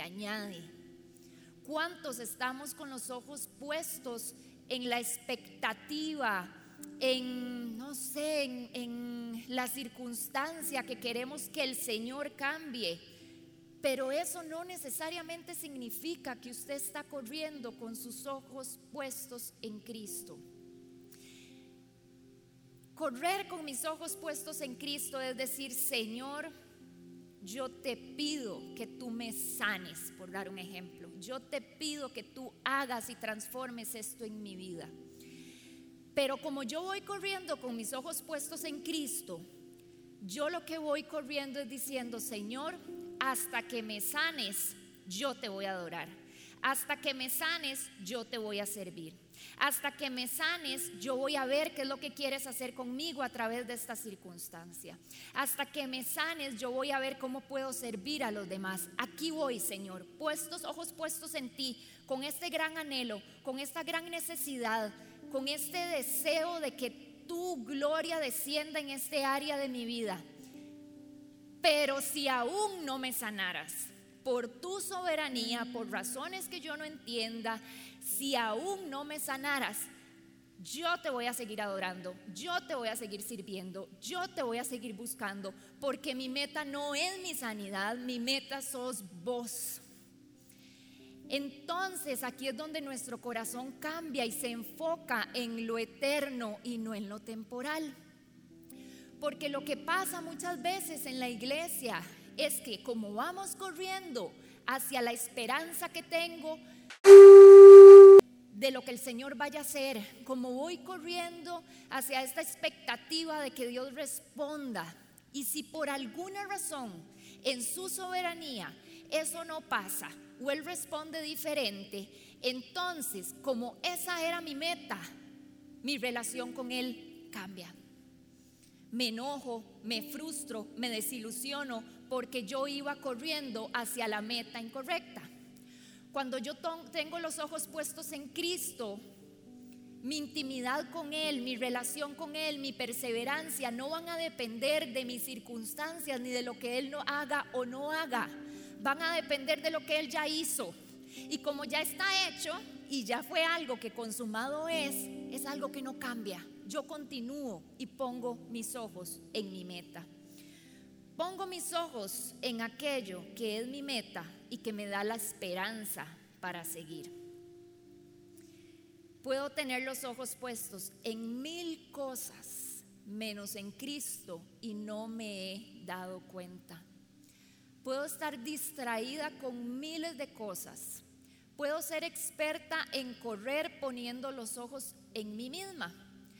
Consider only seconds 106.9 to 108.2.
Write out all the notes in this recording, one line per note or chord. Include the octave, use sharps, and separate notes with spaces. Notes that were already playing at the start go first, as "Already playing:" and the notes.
G4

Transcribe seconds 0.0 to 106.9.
añade? ¿Cuántos estamos con los ojos puestos en la expectativa, en, no sé, en, en la circunstancia que queremos que el Señor cambie? Pero eso no necesariamente significa que usted está corriendo con sus ojos puestos en Cristo. Correr con mis ojos puestos en Cristo es decir, Señor, yo te pido que tú me sanes, por dar un ejemplo. Yo te pido que tú hagas y transformes esto en mi vida. Pero como yo voy corriendo con mis ojos puestos en Cristo, yo lo que voy corriendo es diciendo, Señor, hasta que me sanes, yo te voy a adorar. Hasta que me sanes, yo te voy a servir. Hasta que me sanes, yo voy a ver qué es lo que quieres hacer conmigo a través de esta circunstancia. Hasta que me sanes, yo voy a ver cómo puedo servir a los demás. Aquí voy, Señor, puestos, ojos puestos en ti, con este gran anhelo, con esta gran necesidad, con este deseo de que tu gloria descienda en este área de mi vida. Pero si aún no me sanaras, por tu soberanía, por razones que yo no entienda, si aún no me sanaras, yo te voy a seguir adorando, yo te voy a seguir sirviendo, yo te voy a seguir buscando, porque mi meta no es mi sanidad, mi meta sos vos. Entonces aquí es donde nuestro corazón cambia y se enfoca en lo eterno y no en lo temporal. Porque lo que pasa muchas veces en la iglesia es que como vamos corriendo hacia la esperanza que tengo